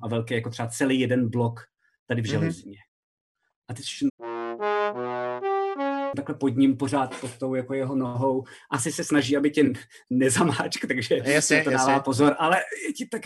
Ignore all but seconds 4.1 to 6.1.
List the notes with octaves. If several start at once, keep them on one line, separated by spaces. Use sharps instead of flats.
A#2
G#3
B2
G4
C#4